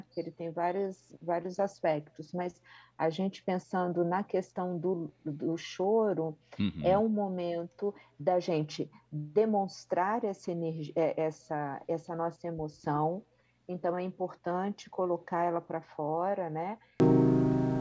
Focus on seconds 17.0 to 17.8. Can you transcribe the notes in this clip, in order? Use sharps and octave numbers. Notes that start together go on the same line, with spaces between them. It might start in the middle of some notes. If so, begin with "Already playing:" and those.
Already playing: C3 D#3 F#3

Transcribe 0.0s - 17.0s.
Porque ele tem vários, vários aspectos, mas a gente pensando na questão do, do choro, uhum. é um momento da gente demonstrar essa, energia, é, essa, essa nossa emoção, então é importante colocar ela para fora, né?